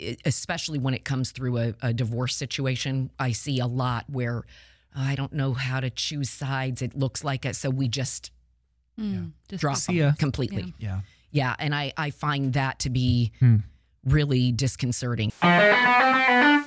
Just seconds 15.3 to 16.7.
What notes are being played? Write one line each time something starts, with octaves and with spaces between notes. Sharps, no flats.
F3
G#3
B3
B3
C4
C4
B3
D4